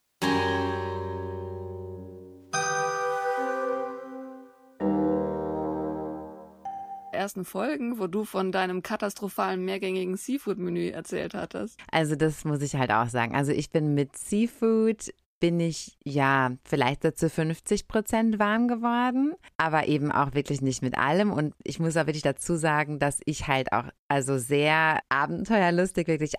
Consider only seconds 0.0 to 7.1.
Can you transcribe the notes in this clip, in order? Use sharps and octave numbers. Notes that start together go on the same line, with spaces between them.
F#2 G3 G#5 A#5 C6
G4 B4 G5 D#6
C4
D#2 G3 D#4 B4
G5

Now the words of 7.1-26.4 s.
ersten Folgen, wo du von deinem katastrophalen mehrgängigen Seafood-Menü erzählt hattest. Also das muss ich halt auch sagen. Also ich bin mit Seafood bin ich ja vielleicht so zu 50 Prozent warm geworden, aber eben auch wirklich nicht mit allem. Und ich muss auch wirklich dazu sagen, dass ich halt auch also sehr abenteuerlustig wirklich